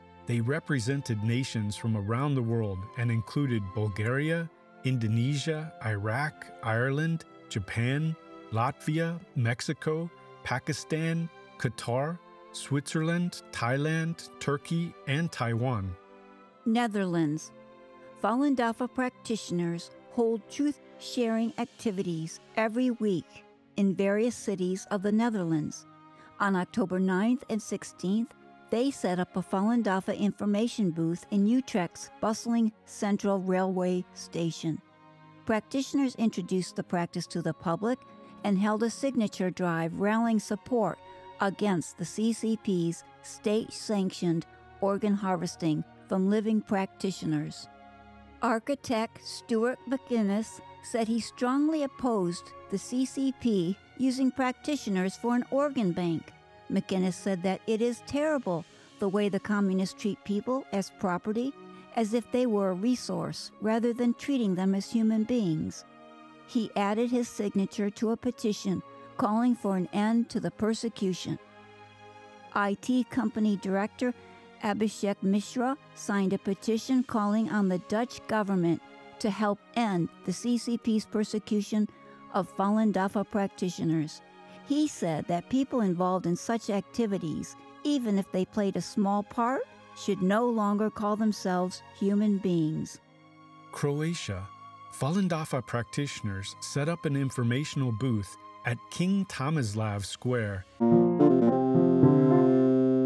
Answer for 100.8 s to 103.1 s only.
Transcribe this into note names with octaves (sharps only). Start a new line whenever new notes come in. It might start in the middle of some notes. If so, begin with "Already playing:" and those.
Already playing: A#2 A#3
F3
D3 F4
C3
A#2
C3 C4
F3
D3
F4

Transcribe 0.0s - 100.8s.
They represented nations from around the world and included Bulgaria, Indonesia, Iraq, Ireland, Japan, Latvia, Mexico, Pakistan, Qatar, Switzerland, Thailand, Turkey, and Taiwan. Netherlands. Falun Dafa practitioners hold truth sharing activities every week in various cities of the Netherlands. On October 9th and 16th, they set up a Falun Dafa information booth in Utrecht's bustling Central Railway station. Practitioners introduced the practice to the public and held a signature drive rallying support against the CCP's state sanctioned organ harvesting from living practitioners. Architect Stuart McInnes said he strongly opposed the CCP using practitioners for an organ bank. McInnes said that it is terrible the way the communists treat people as property, as if they were a resource, rather than treating them as human beings. He added his signature to a petition calling for an end to the persecution. IT company director Abhishek Mishra signed a petition calling on the Dutch government to help end the CCP's persecution of Falun Dafa practitioners. He said that people involved in such activities, even if they played a small part, should no longer call themselves human beings. Croatia. Falun Dafa practitioners set up an informational booth at King Tomislav Square